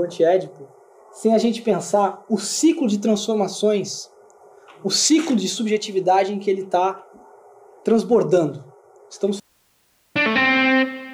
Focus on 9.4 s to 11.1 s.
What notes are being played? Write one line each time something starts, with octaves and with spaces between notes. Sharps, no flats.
D4
A3
C4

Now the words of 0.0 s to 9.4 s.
antiédipo sem a gente pensar o ciclo de transformações, o ciclo de subjetividade em que ele está transbordando. Estamos